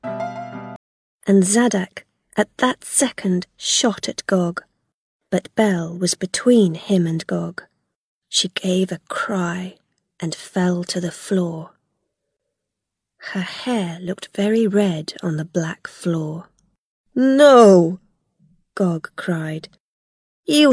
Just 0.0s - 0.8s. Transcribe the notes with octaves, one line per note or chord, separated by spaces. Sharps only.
B2 G3 E5
F5
F5
B2 G3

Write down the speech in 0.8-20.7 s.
and Zadak at that second shot at Gog, but Belle was between him and Gog. She gave a cry and fell to the floor. Her hair looked very red on the black floor. No! Gog cried. You